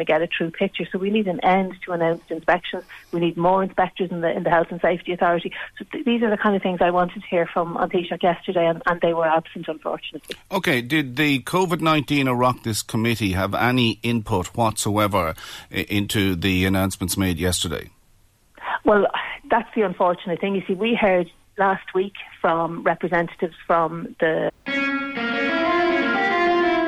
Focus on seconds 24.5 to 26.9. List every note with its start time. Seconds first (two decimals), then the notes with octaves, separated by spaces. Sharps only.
24.68 C#4
25.17 A#3
25.33 C#4
25.49 E4
25.65 F4
25.78 E4
25.90 C#4
26.02 A#3
26.15 G4
26.31 F4
26.47 F4
26.63 E4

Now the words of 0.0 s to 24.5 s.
get a true picture. So we need an end to announced inspections. We need more inspectors in the in the health and safety authority. So th- these are the kind of things I wanted to hear from Taoiseach yesterday, and, and they were absent, unfortunately. Okay, did the COVID nineteen Oireachtas committee have any input whatsoever into the announcements made yesterday? Well, that's the unfortunate thing. You see, we heard last week from representatives from the